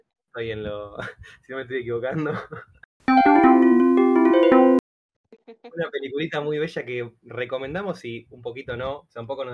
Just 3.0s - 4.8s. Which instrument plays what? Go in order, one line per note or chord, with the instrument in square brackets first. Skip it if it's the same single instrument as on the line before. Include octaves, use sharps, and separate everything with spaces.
[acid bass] C4 [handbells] G5
[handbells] F5
[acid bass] D4 [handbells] G4
[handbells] E4
[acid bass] C4 [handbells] F4
[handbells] F4
[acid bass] B3
[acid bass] C4 [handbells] F4
[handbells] G4
E4
F4
C5
B4
[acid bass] C4 [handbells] F4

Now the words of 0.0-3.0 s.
estoy en lo. si no me estoy equivocando.